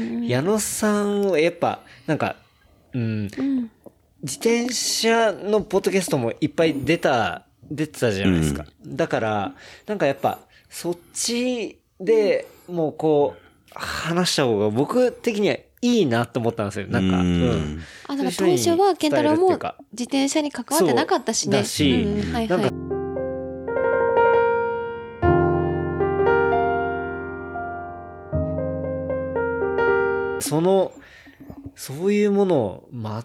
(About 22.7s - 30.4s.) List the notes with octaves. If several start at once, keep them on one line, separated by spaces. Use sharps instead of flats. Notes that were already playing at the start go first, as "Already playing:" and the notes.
Already playing: F2 C3 D#3 F4
G4
C5
A#4
C5
A#4
C5
A#4
C5
A#4
C5
A#4
F2 C3 D#3 F4
G4
G4
A#4
F5
F5
F2 D#3 D#5
C5
C5
C5
A#4
G4
A#4
G4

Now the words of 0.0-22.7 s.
矢野さんを、やっぱ、なんか、うん、自転車のポッドキャストもいっぱい出た、出てたじゃないですか。だから、なんかやっぱ、そっちでもうこう、話した方が僕的にはいいなと思ったんですよ。なんか、ううん。ん。あ、だから当初は、ケンタロウも伝えるっていうか。自転車に関わってなかったしね。だし、なんか。